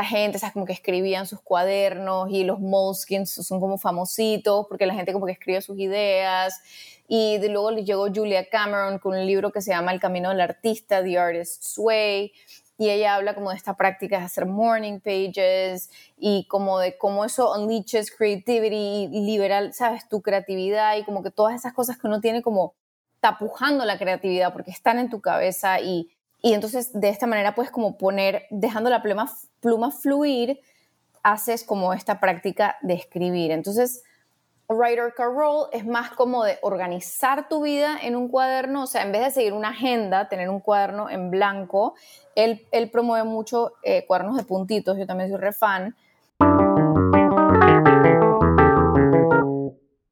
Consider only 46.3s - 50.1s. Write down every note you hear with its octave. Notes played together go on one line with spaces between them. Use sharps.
F#2 D4 E4
G3
D#3
F#2
G3 D4
G3
D#4
F#2
A4
F#4 G#4
D#3
C#3 G4 A4
E3
A3
E2
C#3 G4 A4
E2
C#3
E3
C#3 A#4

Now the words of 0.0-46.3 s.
gente, ¿sabes? Como que escribían sus cuadernos y los Moleskins son como famositos porque la gente como que escribe sus ideas. Y de luego le llegó Julia Cameron con un libro que se llama El Camino del Artista, The Artist's Way. Y ella habla como de esta práctica de hacer morning pages y como de cómo eso unleashes creativity y libera, ¿sabes? Tu creatividad y como que todas esas cosas que uno tiene como tapujando la creatividad porque están en tu cabeza y, y entonces de esta manera puedes como poner, dejando la pluma, pluma fluir, haces como esta práctica de escribir. Entonces, Writer Carroll es más como de organizar tu vida en un cuaderno, o sea, en vez de seguir una agenda, tener un cuaderno en blanco, él, él promueve mucho eh, cuadernos de puntitos, yo también soy re fan,